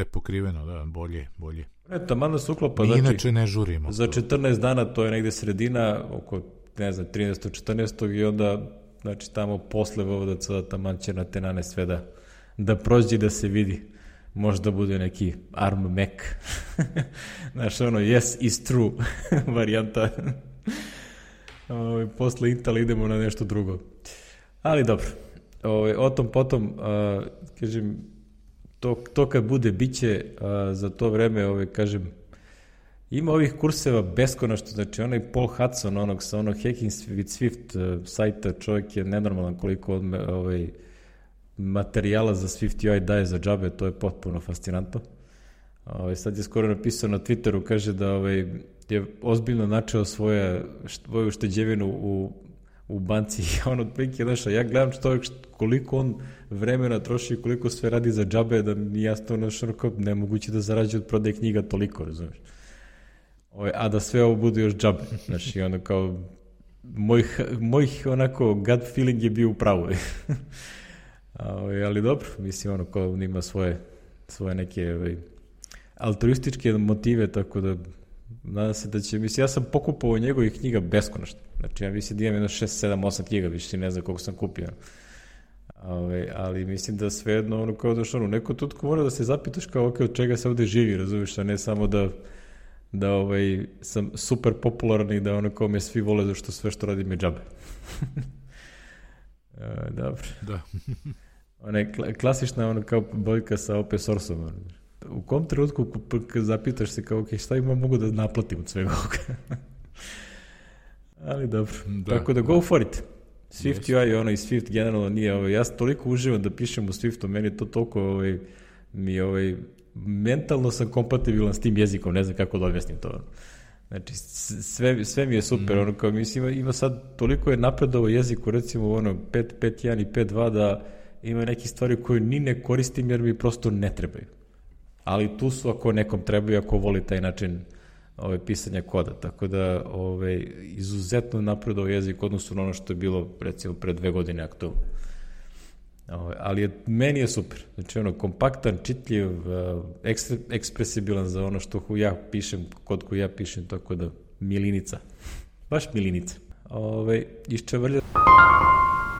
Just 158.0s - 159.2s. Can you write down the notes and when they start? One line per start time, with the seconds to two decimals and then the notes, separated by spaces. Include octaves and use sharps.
158.16 D#6
158.27 C6
158.38 F6
158.50 C#6
158.61 C6